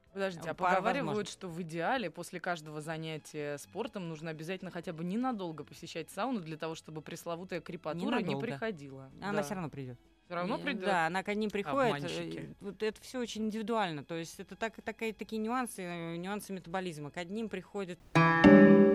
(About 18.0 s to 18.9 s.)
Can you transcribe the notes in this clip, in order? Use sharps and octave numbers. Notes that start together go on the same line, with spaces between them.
E3
G3 G#3 D4 G4 C#5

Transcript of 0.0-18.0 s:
Подождите, а Пар поговаривают, возможно. что в идеале после каждого занятия спортом нужно обязательно хотя бы ненадолго посещать сауну для того, чтобы пресловутая крепатура не Ненадолго. приходила. Она все равно придет. Все равно придет. Да, она к ним приходит. Обманщики. э, Вот это все очень индивидуально. То есть это так, такая, такие нюансы, э, нюансы метаболизма. К одним приходит,